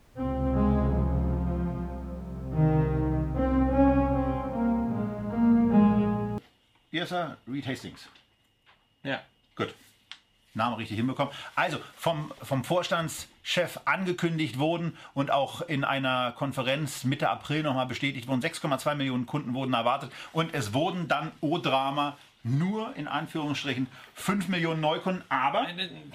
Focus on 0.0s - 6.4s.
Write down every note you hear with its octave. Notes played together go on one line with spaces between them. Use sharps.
C#2 C3 C4
G#3
F3
C2 C3
D#3
C2 C3 C4
C#4
C4
A#3
A#1 G#2 G#3
A#3
G#3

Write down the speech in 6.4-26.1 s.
wie heißt er? Reed Hastings. Ja. Gut. Name richtig hinbekommen. Also vom, vom Vorstandschef angekündigt wurden und auch in einer Konferenz Mitte April nochmal bestätigt wurden. 6,2 Millionen Kunden wurden erwartet und es wurden dann, oh Drama, nur in Anführungsstrichen 5 Millionen Neukunden, aber